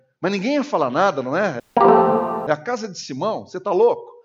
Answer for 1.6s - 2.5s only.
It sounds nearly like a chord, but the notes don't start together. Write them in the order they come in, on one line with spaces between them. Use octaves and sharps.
A#3 G4 F3 A3